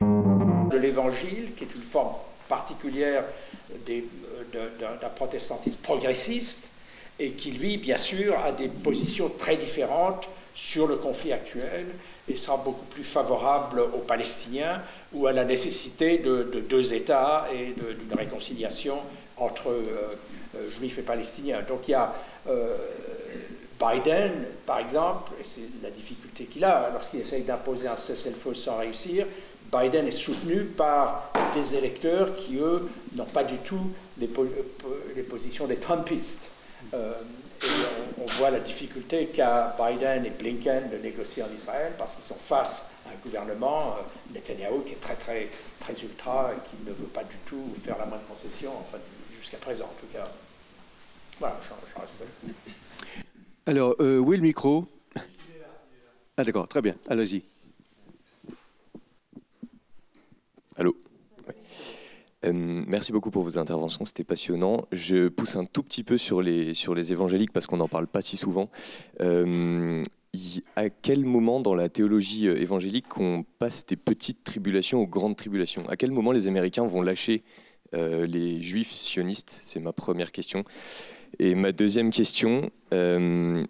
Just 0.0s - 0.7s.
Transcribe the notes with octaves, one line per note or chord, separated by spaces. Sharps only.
G#2 G#3
G3
G3
F3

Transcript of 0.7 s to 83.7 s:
de l'évangile, qui est une forme particulière d'un protestantisme progressiste, et qui, lui, bien sûr, a des positions très différentes sur le conflit actuel et sera beaucoup plus favorable aux Palestiniens ou à la nécessité de, deux États et d'une réconciliation entre euh, juifs et palestiniens. Donc il y a euh, Biden, par exemple, et c'est la difficulté qu'il a lorsqu'il essaye d'imposer un cessez-le-feu sans réussir, Biden est soutenu par des électeurs qui, eux, n'ont pas du tout les, les positions des Trumpistes. Euh, et on, voit la difficulté qu'a Biden et Blinken de négocier en Israël parce qu'ils sont face à un gouvernement, euh, Netanyahu, qui est très, très, très ultra et qui ne veut pas du tout faire la moindre concession, enfin, jusqu'à présent en tout cas. Voilà, je, reste Alors, euh, où est le micro? Ah d'accord, très bien, allez-y. Allô? Euh, merci beaucoup pour vos interventions, c'était passionnant. Je pousse un tout petit peu sur les, sur les évangéliques parce qu'on n'en parle pas si souvent. Euh, à quel moment dans la théologie euh, évangélique on passe des petites tribulations aux grandes tribulations? À quel moment les Américains vont lâcher les juifs sionistes? C'est ma première question. Et ma deuxième question, euh,